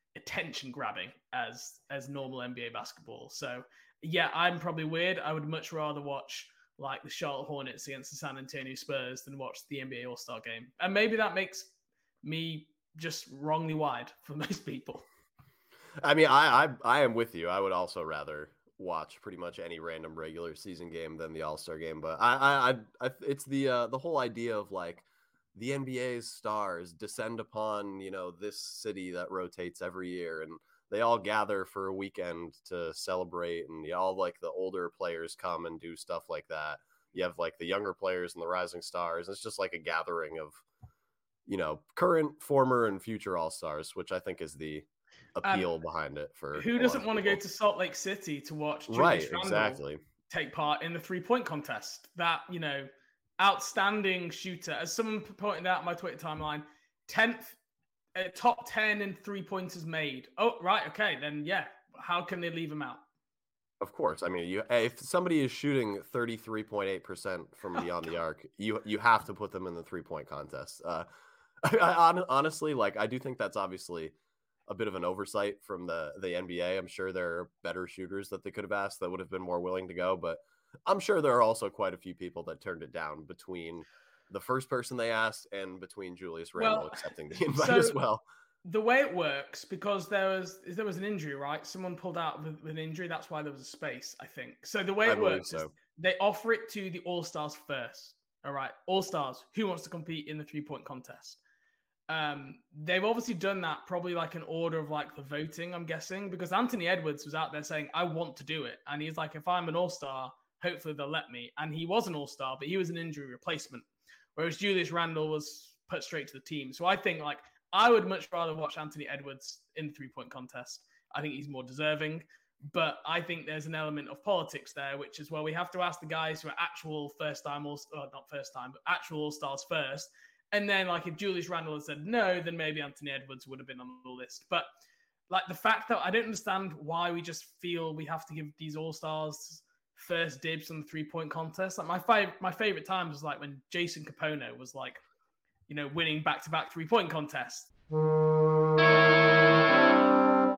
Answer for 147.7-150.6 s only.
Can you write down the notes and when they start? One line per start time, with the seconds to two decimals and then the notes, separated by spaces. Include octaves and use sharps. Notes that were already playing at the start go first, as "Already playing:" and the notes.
147.90 D#3
148.78 E4 C#5
149.38 E3
149.68 G3 C4 D4